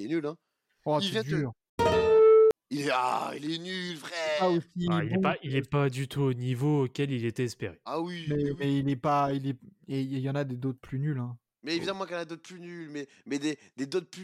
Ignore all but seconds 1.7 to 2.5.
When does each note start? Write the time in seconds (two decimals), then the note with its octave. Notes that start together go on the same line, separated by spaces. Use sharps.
1.79 A#4
1.85 D#5
1.92 A4